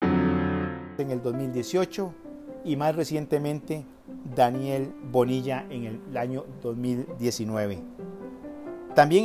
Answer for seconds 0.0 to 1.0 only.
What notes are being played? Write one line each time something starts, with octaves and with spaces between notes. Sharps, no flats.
F2 D3 F#3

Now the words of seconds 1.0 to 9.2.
en el 2018 y más recientemente Daniel Bonilla en el año 2019. También